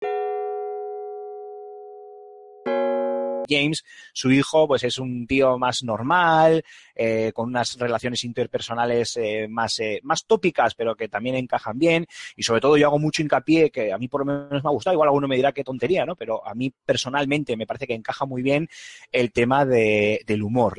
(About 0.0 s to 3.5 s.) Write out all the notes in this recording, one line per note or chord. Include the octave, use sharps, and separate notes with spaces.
G#4 B4 F#5
B3 F#4 A#4 C#5 G#5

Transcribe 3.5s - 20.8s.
James, su hijo, pues es un tío más normal, eh, con unas relaciones interpersonales eh, más, eh, más tópicas, pero que también encajan bien, y sobre todo yo hago mucho hincapié, que a mí por lo menos me ha gustado, igual alguno me dirá qué tontería, ¿no? Pero a mí personalmente me parece que encaja muy bien el tema de, del humor.